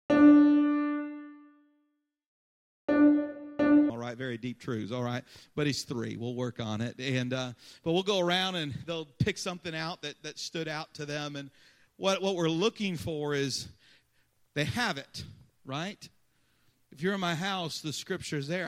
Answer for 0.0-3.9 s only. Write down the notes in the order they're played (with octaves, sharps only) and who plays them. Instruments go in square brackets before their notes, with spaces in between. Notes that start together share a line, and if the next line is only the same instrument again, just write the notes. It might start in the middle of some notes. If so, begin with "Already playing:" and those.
[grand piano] D4
D4
D4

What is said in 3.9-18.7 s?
All right, very deep truths. All right, but He's three. We'll work on it. And, uh, but we'll go around and they'll pick something out that, that stood out to them. And what, what we're looking for is they have it, right? If you're in my house, the scripture's there.